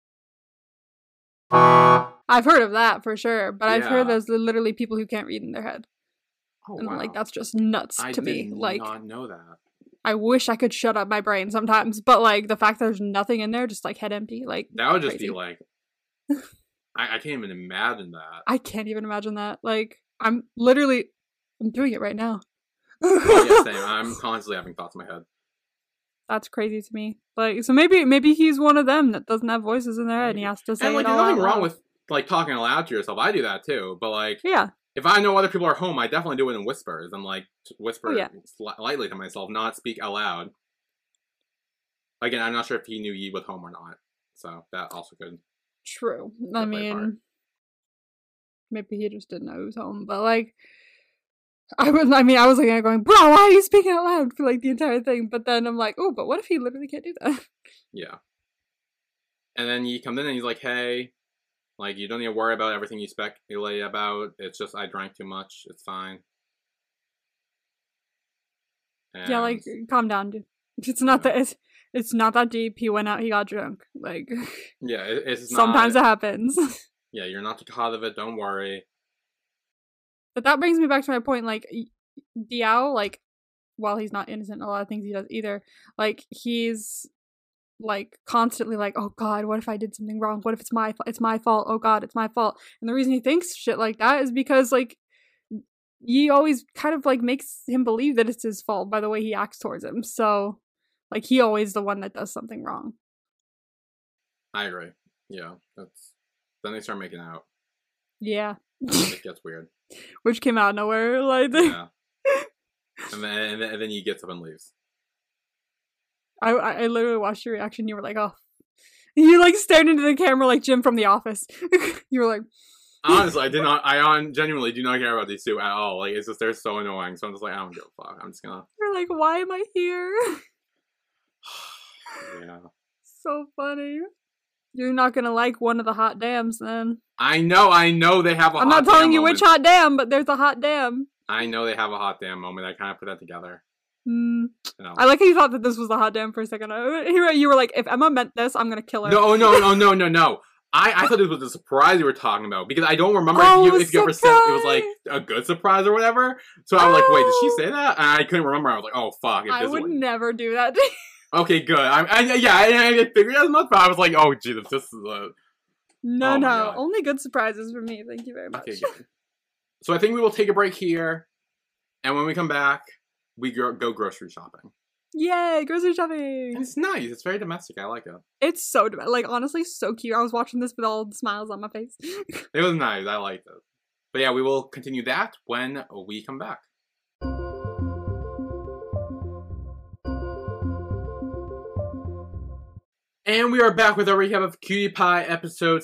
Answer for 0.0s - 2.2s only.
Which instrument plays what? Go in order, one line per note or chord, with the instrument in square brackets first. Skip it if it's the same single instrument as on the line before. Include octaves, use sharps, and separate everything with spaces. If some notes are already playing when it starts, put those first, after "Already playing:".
[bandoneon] B2 E3 [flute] C#6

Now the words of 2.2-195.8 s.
I've heard of that for sure, but I've heard Yeah. there's literally people who can't read in their head. Oh, And wow. like, that's just nuts I to me. Like, not know that. I wish I could shut up my brain sometimes, but like, the fact that there's nothing in there, just like head empty, like, That would just crazy. be like, I, I can't even imagine that. I can't even imagine that. Like, I'm literally, I'm doing it right now. oh, yeah, same. I'm constantly having thoughts in my head. That's crazy to me. Like, so maybe maybe he's one of them that doesn't have voices in their head, and he has to say And like, there's nothing wrong with like talking aloud to yourself. I do that too. But like, Yeah, if I know other people are home, I definitely do it in whispers I'm like whisper Oh, yeah. sli- lightly to myself, not speak out loud. Again, I'm not sure if he knew Yi was home or not, so that also could. true. I Could play a part. mean, maybe he just didn't know he was home, but like, I was. I mean, I was looking at it going, bro, why are you speaking out loud for like the entire thing? But then I'm like, oh, but what if he literally can't do that? Yeah. And then he comes in and he's like, "Hey, like you don't need to worry about everything you speculate about. It's just I drank too much. It's fine." yeah, like, calm down, dude. It's not mm-hmm. that. It's, it's not that deep. He went out. He got drunk. Like, yeah, it, it's not, sometimes it happens. yeah, you're not the cause of it. Don't worry. But that brings me back to my point. Like Diao, like while he's not innocent in a lot of things he does either, like he's like constantly like, oh God, what if I did something wrong? What if it's my it's my fault? Oh God, it's my fault. And the reason he thinks shit like that is because like Yi always kind of like makes him believe that it's his fault by the way he acts towards him. So like he always the one that does something wrong. I agree. Yeah, that's. Then they start making out. Yeah, It gets weird. Which came out of nowhere. Like Yeah. and then and then, and then he gets up and leaves. I, I I literally watched your reaction. You were like, oh. You like stared into the camera like Jim from The Office. you were like, Honestly, I did not. I on genuinely do not care about these two at all. Like it's just they're so annoying. So I'm just like, I don't give a fuck. I'm just gonna. you're like, why am I here? Yeah. so funny. You're not gonna like one of the hot dams then. I know. I know they have a. I'm not telling you moment. which hot damn, but there's a hot damn. I know they have a hot damn moment. I kind of put that together. Mm. Know. I like how you thought that this was a hot damn for a second. I- You were- like, if Emma meant this, I'm gonna kill her. No, no, no, no, no, no. I, I thought this was a surprise you were talking about because I don't remember Oh, if, you, if you ever said it was like a good surprise or whatever. So I was like, wait, did she Oh. say that? And I couldn't remember. I was like, oh fuck. If I this would never do that. Okay, good. I, I, yeah, I, I figured as much, but I was like, oh Jesus, this is a no, Oh no, only good surprises for me. Thank you very much. okay. Good. So I think we will take a break here, and when we come back, we go, go grocery shopping. Yay, grocery shopping! it's nice. It's very domestic. I like it. It's so dom- like honestly so cute. I was watching this with all the smiles on my face. It was nice. I liked it. But yeah, we will continue that when we come back. And we are back with our recap of Cutie Pie episode.